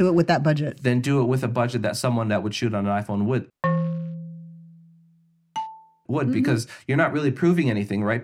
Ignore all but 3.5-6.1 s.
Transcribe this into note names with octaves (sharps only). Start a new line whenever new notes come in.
E3
A5